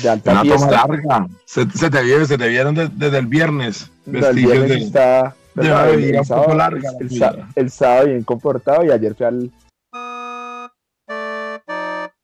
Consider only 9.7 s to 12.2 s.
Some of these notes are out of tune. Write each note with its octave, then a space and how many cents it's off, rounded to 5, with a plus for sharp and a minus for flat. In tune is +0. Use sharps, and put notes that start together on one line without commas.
B3 -40 D#6 +0
A3 +0 D5 +0
F3 +40 D#4 +10 D5 +0